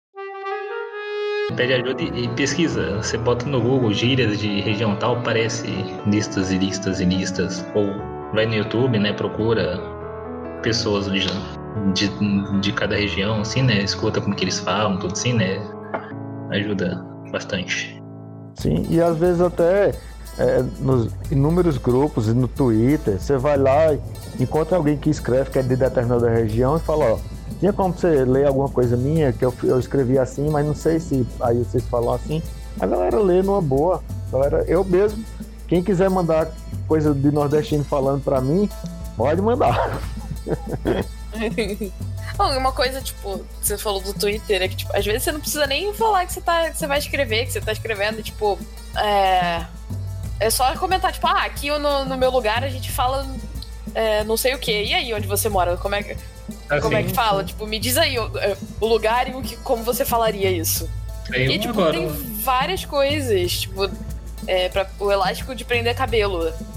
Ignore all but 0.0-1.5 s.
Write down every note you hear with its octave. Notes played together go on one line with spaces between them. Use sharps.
G4
G4
G4
G#4
A#4
G#4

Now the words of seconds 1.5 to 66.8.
pede ajuda e, e, pesquisa. Você bota no Google gírias de região tal, aparece listas e listas e listas. Ou vai no YouTube, né? Procura pessoas de, de, cada região, assim, né? Escuta como que eles falam, tudo assim, né? Ajuda bastante. Sim, e às vezes até é, nos inúmeros grupos e no Twitter, você vai lá e encontra alguém que escreve que é de determinada região e fala, ó, tinha como você ler alguma coisa minha que eu, eu escrevi assim, mas não sei se aí vocês falam assim. A galera lê numa boa. Galera, eu mesmo, quem quiser mandar coisa de nordestino falando para mim, pode mandar. uma coisa, tipo, você falou do Twitter, é que, tipo, às vezes você não precisa nem falar que você, tá, que você vai escrever, que você tá escrevendo, tipo, é. É só comentar, tipo, ah, aqui no, no meu lugar a gente fala é, não sei o que. E aí, onde você mora? Como é que, assim, como é que fala? Tipo, me diz aí o, é, o lugar e o que, como você falaria isso. e, tipo, tem várias coisas, tipo, é, pra, o elástico de prender cabelo.